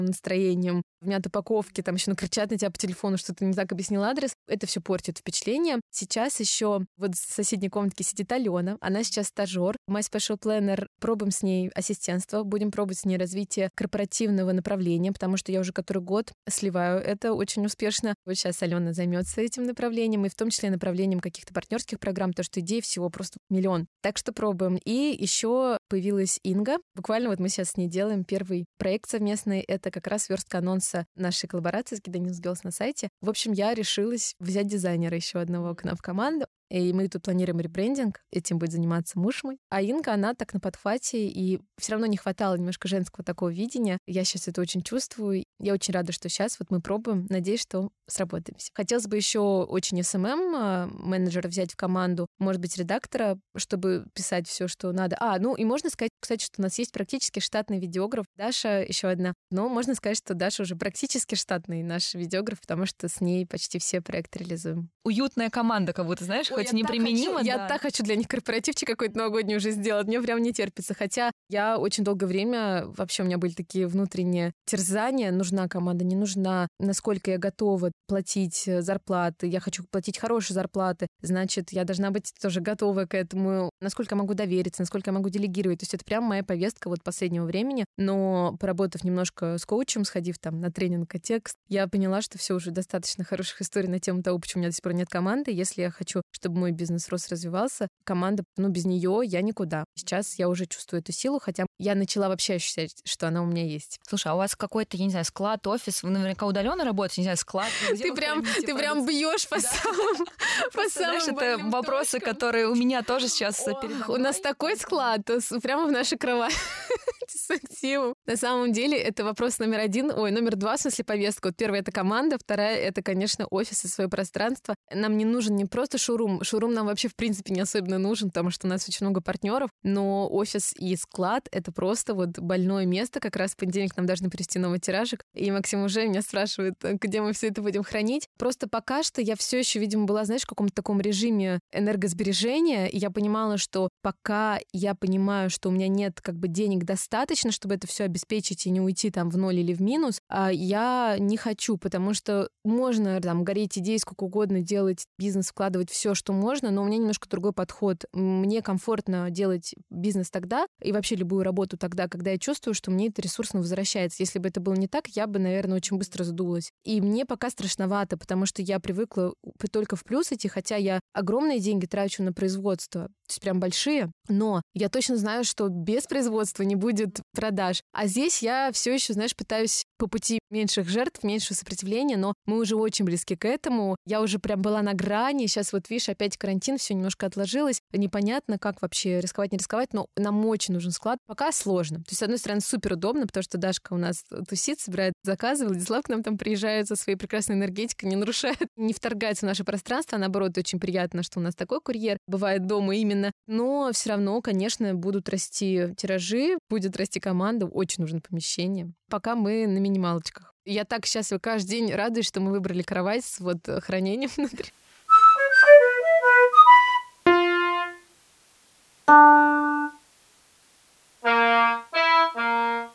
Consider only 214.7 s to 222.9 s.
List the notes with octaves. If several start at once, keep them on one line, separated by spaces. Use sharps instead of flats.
E6
C#5
G6
D5
B4
E5
B4
D#6
B5
F4
D4
A#3
E4
A#3